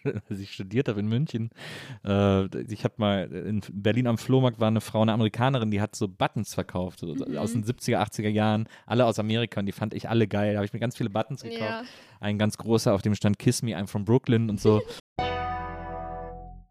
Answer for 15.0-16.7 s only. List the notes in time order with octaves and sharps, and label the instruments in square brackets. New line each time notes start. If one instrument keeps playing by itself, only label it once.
[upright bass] F1 C3 [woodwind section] E3 [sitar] G3 B3 [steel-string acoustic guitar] F#5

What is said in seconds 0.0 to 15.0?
als ich studiert habe in München, äh, ich habe mal in Berlin am Flohmarkt war eine Frau, eine Amerikanerin, die hat so Buttons verkauft, so, Mhm. aus den 70er, 80er Jahren, alle aus Amerika und die fand ich alle geil. Da habe ich mir ganz viele Buttons gekauft. Ja. Ein ganz großer, auf dem stand Kiss Me, I'm from Brooklyn und so.